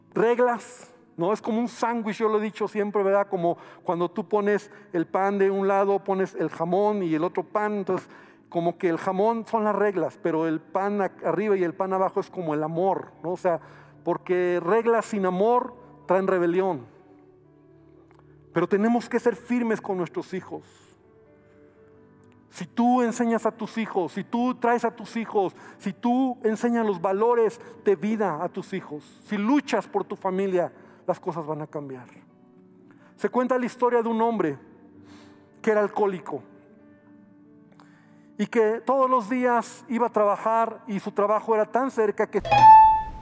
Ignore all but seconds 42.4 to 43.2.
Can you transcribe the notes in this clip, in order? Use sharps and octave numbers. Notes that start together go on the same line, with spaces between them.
E5
G#5
A5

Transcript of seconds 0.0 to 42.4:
reglas. No es como un sándwich, yo lo he dicho siempre, ¿verdad? Como cuando tú pones el pan de un lado, pones el jamón y el otro pan. Entonces, como que el jamón son las reglas, pero el pan arriba y el pan abajo es como el amor, ¿no? O sea, porque reglas sin amor traen rebelión. Pero tenemos que ser firmes con nuestros hijos. Si tú enseñas a tus hijos, si tú traes a tus hijos, si tú enseñas los valores de vida a tus hijos, si luchas por tu familia, las cosas van a cambiar. Se cuenta la historia de un hombre que era alcohólico y que todos los días iba a trabajar y su trabajo era tan cerca que